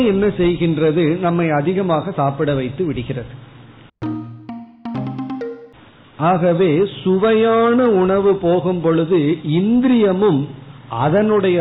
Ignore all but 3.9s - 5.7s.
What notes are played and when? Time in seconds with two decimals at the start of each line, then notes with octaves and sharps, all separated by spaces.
4.02 A#2 A#3 D#4
4.49 A#3
4.85 A#3
4.95 C3 G#3 C4
5.07 C4
5.19 C4
5.30 C4
5.41 A#4